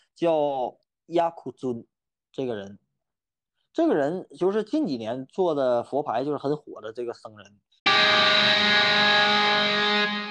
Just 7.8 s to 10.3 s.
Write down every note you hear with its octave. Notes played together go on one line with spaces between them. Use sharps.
G#3 G4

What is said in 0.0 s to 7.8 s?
叫亚库尊，这个人，这个人就是近几年做的佛牌就是很火的这个僧人